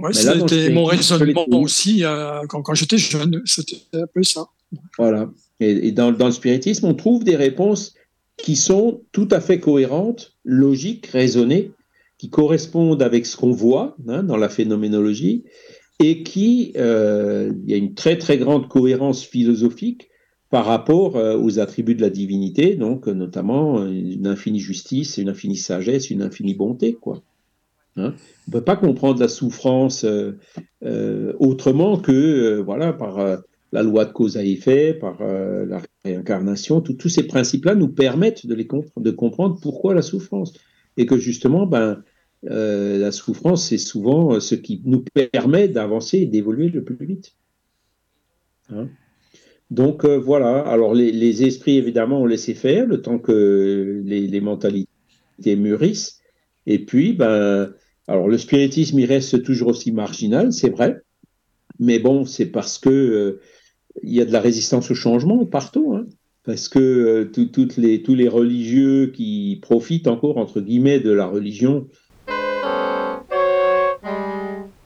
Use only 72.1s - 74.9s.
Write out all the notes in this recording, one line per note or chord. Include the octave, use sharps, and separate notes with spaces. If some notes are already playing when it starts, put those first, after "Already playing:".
G#3 D4 B4 C5
G3 A3 B3 C#4 A4 C5
F#4 C5 C#5
G3 G#3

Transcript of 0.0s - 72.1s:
C'était mon raisonnement aussi euh, quand, quand j'étais jeune, c'était un peu ça. Voilà. Et, et dans, dans, le spiritisme, on trouve des réponses qui sont tout à fait cohérentes, logiques, raisonnées, qui correspondent avec ce qu'on voit hein, dans la phénoménologie, et qui, euh, il y a une très très grande cohérence philosophique par rapport euh, aux attributs de la divinité, donc notamment une infinie justice, une infinie sagesse, une infinie bonté, quoi. Hein? On ne peut pas comprendre la souffrance euh, autrement que voilà par la loi de cause à effet, par la réincarnation. tous ces principes-là nous permettent de, les comp de comprendre pourquoi la souffrance. Et que justement, ben, la souffrance, c'est souvent ce qui nous permet d'avancer et d'évoluer le plus vite. Hein? Donc euh, voilà, alors les, les, esprits évidemment ont laissé faire le temps que les, les, mentalités mûrissent. Et puis, ben, alors le spiritisme, il reste toujours aussi marginal, c'est vrai. Mais bon, c'est parce que euh, il y a de la résistance au changement partout, hein, parce que euh, les, tous les religieux qui profitent encore entre guillemets de la religion,